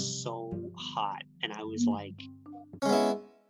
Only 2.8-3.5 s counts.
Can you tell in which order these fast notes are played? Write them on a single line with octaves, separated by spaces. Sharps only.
C#4 G#3 B3 E4